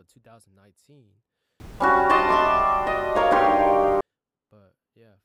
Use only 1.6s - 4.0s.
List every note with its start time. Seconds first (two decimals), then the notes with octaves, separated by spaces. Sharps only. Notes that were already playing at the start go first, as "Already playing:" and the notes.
1.80 G3 C#4 F#4
2.10 D5 D#5 A5 C6
2.29 E5 C6 D6
2.87 D#5
3.15 A#4 C#5 F5
3.31 G2 D#4 G4 C6